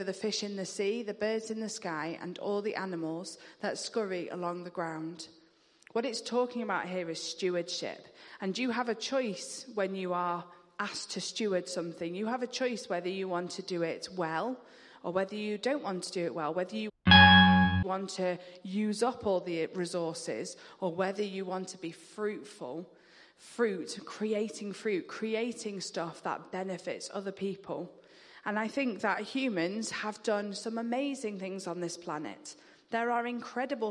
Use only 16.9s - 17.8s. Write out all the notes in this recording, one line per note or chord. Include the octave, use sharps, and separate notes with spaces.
F#2 G#5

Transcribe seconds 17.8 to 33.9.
want to use up all the resources or whether you want to be fruitful fruit, creating fruit, creating stuff that benefits other people. And I think that humans have done some amazing things on this planet. There are incredible